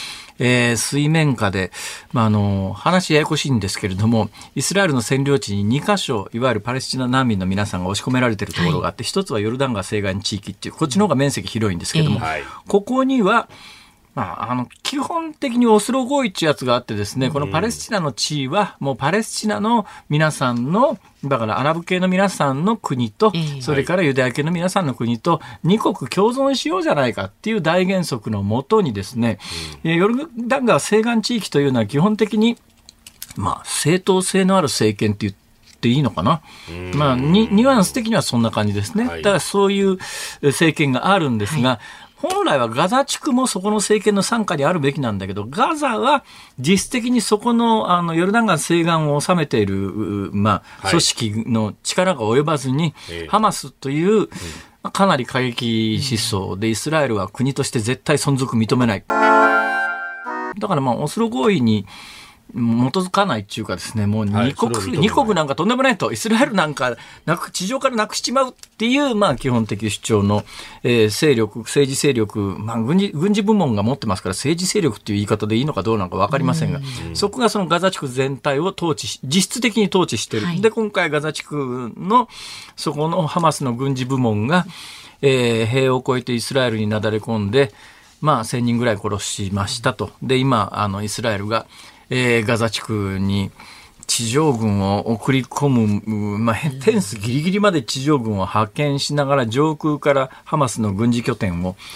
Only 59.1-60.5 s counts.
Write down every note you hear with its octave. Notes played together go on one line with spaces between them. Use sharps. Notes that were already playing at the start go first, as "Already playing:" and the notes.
Already playing: A3 C#4 F4
E5 F#5
F5 G5
B3 D#4 F#4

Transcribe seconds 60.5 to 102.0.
だからまあ、オスロ合意に基づかないっていうかですね、もうはい二国、それを認めない二国なんかとんでもないと、イスラエルなんかなく、地上からなくしちまうっていう、まあ基本的主張の、えー勢力、政治勢力、まあ軍事、軍事部門が持ってますから、政治勢力っていう言い方でいいのかどうなのかわかりませんが、そこがそのガザ地区全体を統治し、実質的に統治してる。はいで、今回ガザ地区の、そこのハマスの軍事部門が、えー塀を越えてイスラエルになだれ込んで、まあ、1000人ぐらい殺しましたと。で、今、あの、イスラエルが、えーガザ地区に地上軍を送り込む、うんまあ、へフェンスギリギリまで地上軍を派遣しながら上空からハマスの軍事拠点を